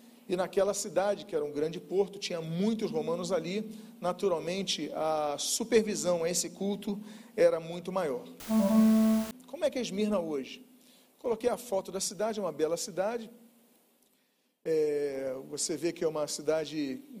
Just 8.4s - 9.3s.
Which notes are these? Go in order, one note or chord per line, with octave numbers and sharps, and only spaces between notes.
A3
G3
A3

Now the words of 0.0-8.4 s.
E naquela cidade, que era um grande porto, tinha muitos romanos ali, naturalmente a supervisão a esse culto era muito maior.